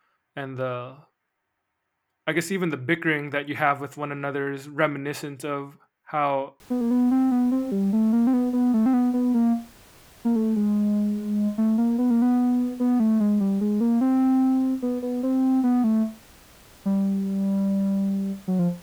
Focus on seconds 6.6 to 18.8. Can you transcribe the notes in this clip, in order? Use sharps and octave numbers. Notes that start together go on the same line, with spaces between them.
B3
A#3
B3
C4
B3
C4
G3
A3
A#3
C4
B3
B3
A3
C4
B3
B3
A#3
A#3
A3
G#3
A3
A#3
B3
A#3
B3
B3
A3
G#3
G3
G#3
A#3
C4
B3
B3
C4
B3
A3
G3
F#3
F3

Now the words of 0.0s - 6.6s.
and the I guess even the bickering that you have with one another is reminiscent of how